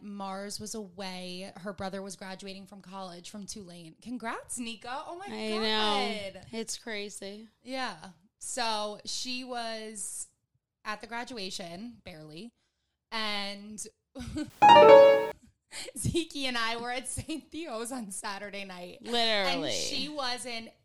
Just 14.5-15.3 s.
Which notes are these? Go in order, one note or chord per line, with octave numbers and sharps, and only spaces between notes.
G#5
A#5
D5
A4
C#5